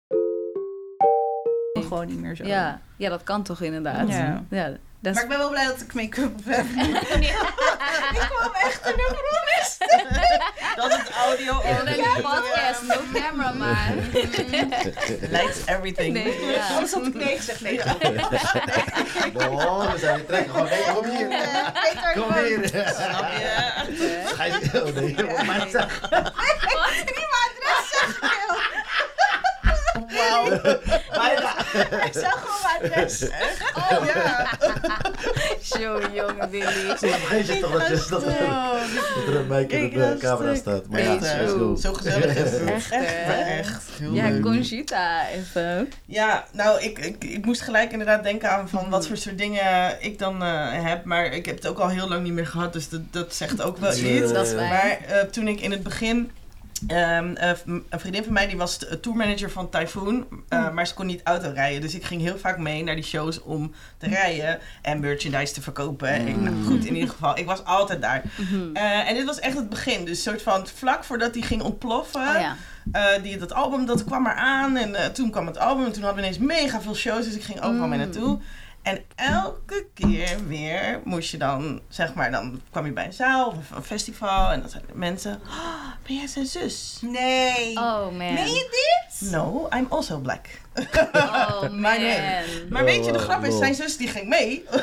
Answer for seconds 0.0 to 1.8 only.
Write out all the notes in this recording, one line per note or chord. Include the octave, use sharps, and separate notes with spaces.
F4 A4 C5
G4
A#4 D5 G5
A#4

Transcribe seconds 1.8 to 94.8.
me gewoon niet meer zo. Ja. ja, dat kan toch inderdaad. Ja. ja dat Maar is... ik ben wel blij dat ik make-up op heb. ik kwam echt in de promis. Dat is audio Ja, only. een podcast, no camera, maar... Lights everything. Nee, ja. Anders had ik nee gezegd. Nee, Oh, we zijn weer trekken. Gewoon, hey, kom hier. Kom hier. Snap je? Ga je... Oh nee, mijn adres. Wauw. Bijna. Ik zeg gewoon mijn adres. Oh ja. Show, jongen, Billy. Soms vergeet je toch dat, je, dat, dat er een mic in Ik de was camera staat. Maar ja, Echt. Zo gezellig is het. Echt? Echt. Heel Ja, leuk. Conchita, even. Ja, nou, ik, ik, ik moest gelijk inderdaad denken aan van wat voor soort dingen ik dan eh, heb. Maar ik heb het ook al heel lang niet meer gehad, dus dat, dat zegt ook wel Eh, iets. Dat is fijn. Maar eh, toen ik in het begin... ehm, eh, een vriendin van mij die was tourmanager van Typhoon, eh, maar ze kon niet autorijden. Dus ik ging heel vaak mee naar die shows om te rijden en merchandise te verkopen. En ik- nou, goed, in ieder geval, ik was altijd daar. Mhm. Eh, en dit was echt het begin. Dus soort van vlak voordat die ging ontploffen. Oh ja. Die, dat album dat kwam eraan en eh, toen kwam het album en toen hadden we ineens mega veel shows, dus ik ging overal mee Mm. naartoe. En elke keer weer moest je dan, zeg maar, dan kwam je bij een zaal of een festival en dan zeiden de mensen, "Ah, ben jij zijn zus? Nee. Oh, man. Meen je dit? No, I'm also black. Oh, man. Maar nee. Maar Oh, weet je, de grap is, zijn zus die ging mee